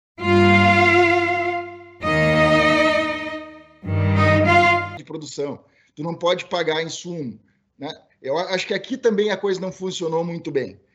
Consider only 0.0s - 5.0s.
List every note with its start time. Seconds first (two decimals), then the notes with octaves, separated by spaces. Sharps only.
0.21 G2 G3 A#3 F4 F5
2.03 D#2 D#3 A#3 D#4 D#5
3.85 G2 D#3 G3
4.16 D#4 D#5
4.46 F4 F5